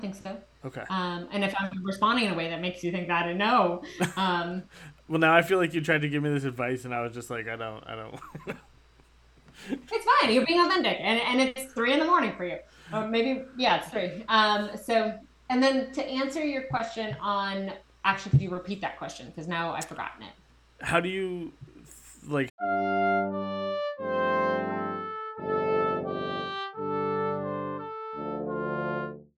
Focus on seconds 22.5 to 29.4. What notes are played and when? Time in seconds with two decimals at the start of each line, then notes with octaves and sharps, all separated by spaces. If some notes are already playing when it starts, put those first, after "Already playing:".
22.61 G2 G3 D4 F5
23.30 D5
23.99 G2 F3 A3 C4 C5
24.68 A4
25.37 G1 F2 C3 A4
26.06 G4
26.76 G2 D3 G3 D4 A4
27.44 C5
27.79 A4
28.14 D2 D3 F3
28.48 F4